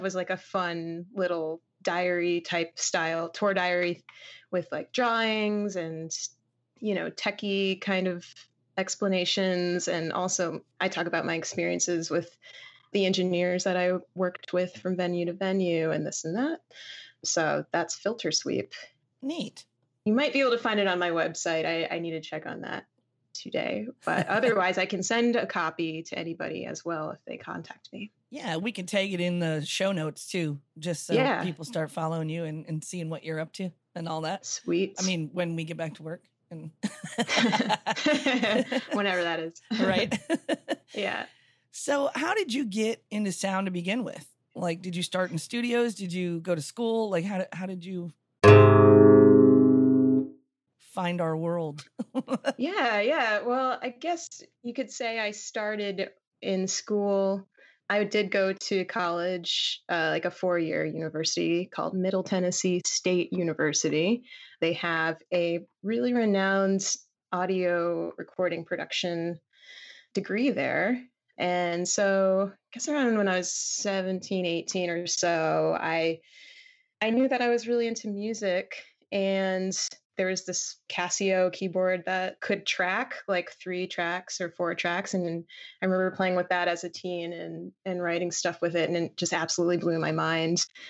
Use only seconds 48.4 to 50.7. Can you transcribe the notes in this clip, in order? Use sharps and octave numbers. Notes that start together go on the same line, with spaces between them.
G#2 C3